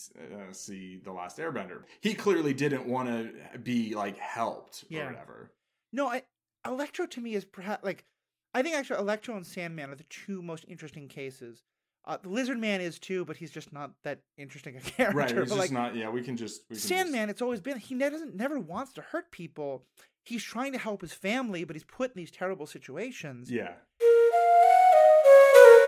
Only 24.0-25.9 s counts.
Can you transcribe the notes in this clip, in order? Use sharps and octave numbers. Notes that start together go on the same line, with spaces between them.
A#4
F5
F#5
D#5
C#5
B4
A#4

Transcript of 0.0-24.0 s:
uh, see the last airbender. He clearly didn't want to be like helped Yeah. or whatever. no i electro to me is perhaps like i think actually electro and sandman are the two most interesting cases uh, the lizard man is too but he's just not that interesting a character Right, it's but, just like not. Yeah, we can just. We can Sandman, it's always been he doesn't never wants to hurt people. He's trying to help his family, but he's put in these terrible situations. Yeah,